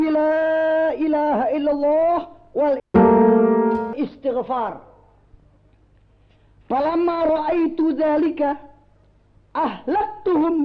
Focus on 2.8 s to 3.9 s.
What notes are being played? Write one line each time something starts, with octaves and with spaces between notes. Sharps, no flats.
G3 A3 A#3